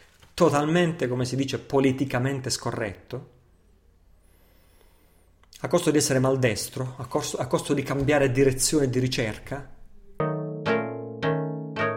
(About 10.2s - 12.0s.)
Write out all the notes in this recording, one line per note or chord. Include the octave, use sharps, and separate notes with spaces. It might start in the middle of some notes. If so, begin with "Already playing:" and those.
Already playing: D#3 F#3 A3 D#4 A4
A#2 A3 C#4 F4 A#4
D#3 A3 C#4
A2 A3 D#4 A#4 C#5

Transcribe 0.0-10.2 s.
totalmente, come si dice, politicamente scorretto, a costo di essere maldestro, a costo, a costo di cambiare direzione di ricerca,